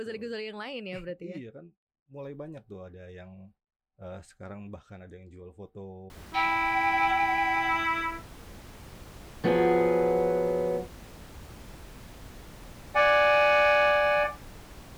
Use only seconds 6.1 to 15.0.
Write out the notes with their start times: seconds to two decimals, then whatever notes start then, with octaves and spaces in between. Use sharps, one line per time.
6.35 E4 G5
7.13 E4
9.44 F3 F#3 B3 G#4
12.95 D5 F#5 G#5